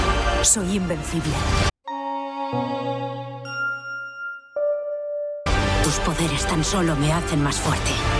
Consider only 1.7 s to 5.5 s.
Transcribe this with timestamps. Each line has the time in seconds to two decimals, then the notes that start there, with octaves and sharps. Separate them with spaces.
1.88 C#4 A#5
2.53 B2
3.45 F6
4.56 D5